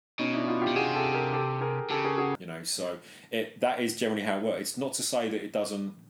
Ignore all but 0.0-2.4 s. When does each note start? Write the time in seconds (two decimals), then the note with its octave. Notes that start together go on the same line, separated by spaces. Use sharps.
0.19 B2 C#4 D#4
0.33 D4 E4
0.48 D#4 F4
0.62 F4 G4
0.68 B2
0.76 C3 F#4 G#4
0.95 G4 A4
1.14 G#4 A#4
1.33 G4 A4
1.61 G#4 A#4
1.90 C#3 G4 A4
2.04 G#4 A#4
2.18 F#4 G#4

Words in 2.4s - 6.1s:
you know? So it that is generally how it works. It's not to say that it doesn't